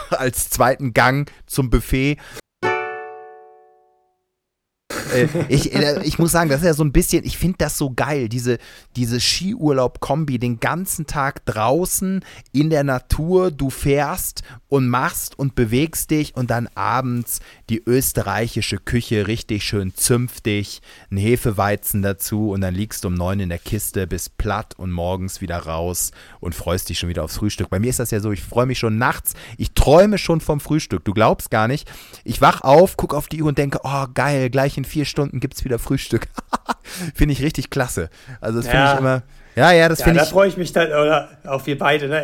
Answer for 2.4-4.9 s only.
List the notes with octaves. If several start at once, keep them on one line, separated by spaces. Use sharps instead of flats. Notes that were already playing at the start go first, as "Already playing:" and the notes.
F#4 A4 D5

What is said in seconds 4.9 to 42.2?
Äh, ich, äh, ich muss sagen, das ist ja so ein bisschen, ich finde das so geil, diese, diese Skiurlaub-Kombi, den ganzen Tag draußen in der Natur, du fährst und machst und bewegst dich und dann abends die österreichische Küche richtig schön zünftig, ein Hefeweizen dazu und dann liegst du um neun in der Kiste, bist platt und morgens wieder raus und freust dich schon wieder aufs Frühstück. Bei mir ist das ja so, ich freue mich schon nachts, ich träume schon vom Frühstück. Du glaubst gar nicht. Ich wach auf, guck auf die Uhr und denke, oh geil, gleich in vier Stunden gibt es wieder Frühstück. finde ich richtig klasse. Also das ja. finde ich immer ja, ja, das ja, finde ich. Da freue ich mich dann, oder auch wir beide, ne?